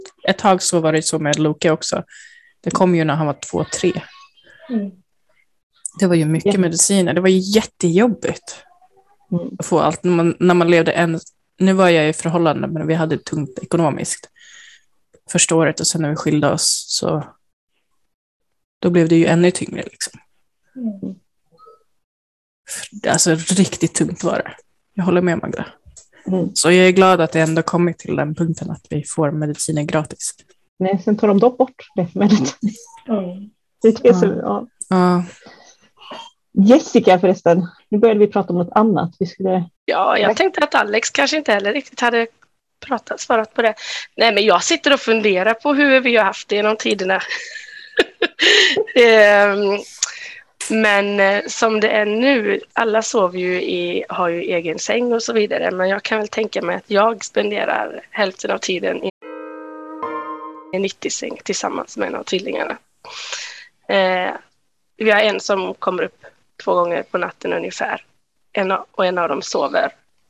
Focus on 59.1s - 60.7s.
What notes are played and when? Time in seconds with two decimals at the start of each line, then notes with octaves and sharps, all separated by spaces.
59.22 D#4 A4 B4 C5
60.03 A#4 D5 C6